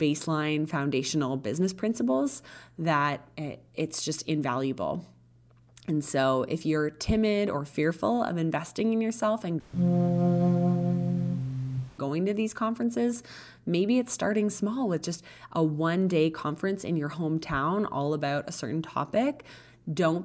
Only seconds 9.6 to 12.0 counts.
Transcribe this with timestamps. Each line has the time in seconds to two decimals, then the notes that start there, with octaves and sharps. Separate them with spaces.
9.74 C3 F3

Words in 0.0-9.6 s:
baseline foundational business principles that it's just invaluable. And so, if you're timid or fearful of investing in yourself and